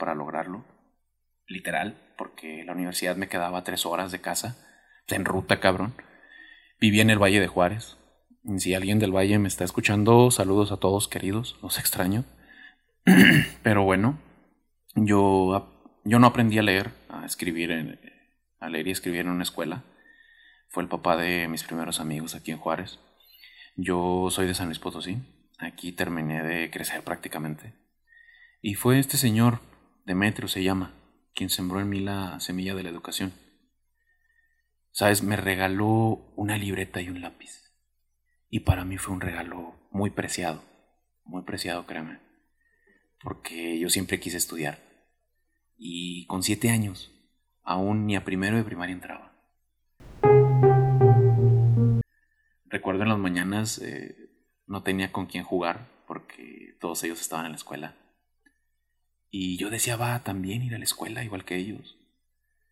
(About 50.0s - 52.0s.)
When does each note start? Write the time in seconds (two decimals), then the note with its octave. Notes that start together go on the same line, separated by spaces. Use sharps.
50.24 C3 G#4
50.63 C3 G4
51.00 A#2 G4
51.39 A#2
51.77 A#3